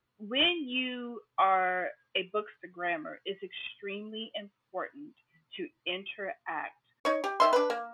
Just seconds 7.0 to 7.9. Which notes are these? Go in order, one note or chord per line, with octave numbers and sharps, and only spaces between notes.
D#4 C#5
G4
D#3 E5 C6
D4 B4
A#3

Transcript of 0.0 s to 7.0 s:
when you are a bookstagrammer, it's extremely important to interact